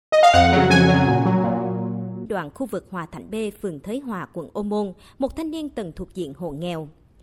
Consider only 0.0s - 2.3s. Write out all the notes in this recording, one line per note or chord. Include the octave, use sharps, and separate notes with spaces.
D#5
F5
F2 F#5
C#3 F#3
F2 G#5
C#3 F#3
A#2
F#3
A#2